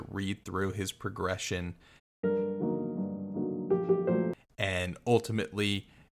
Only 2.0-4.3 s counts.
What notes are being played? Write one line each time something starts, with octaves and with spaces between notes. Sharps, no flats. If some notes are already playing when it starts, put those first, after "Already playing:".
G2 A#4
D3 F#3 A#3 D#4
G2
D3 F#3 A#3 D#4
A#1 G4
G4
A#2 F#3 A3 C5